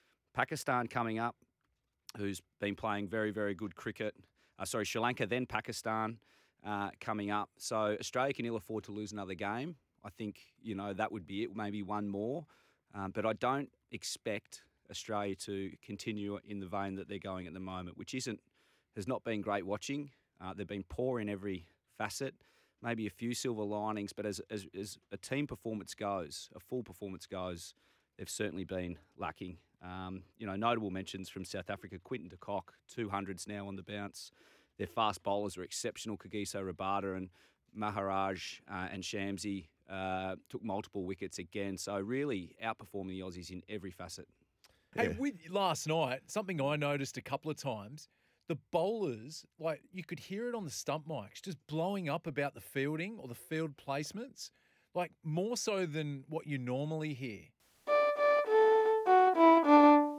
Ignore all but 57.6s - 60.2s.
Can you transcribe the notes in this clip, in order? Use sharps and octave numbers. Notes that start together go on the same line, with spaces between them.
D5
D5
A4
F#4
E4
D4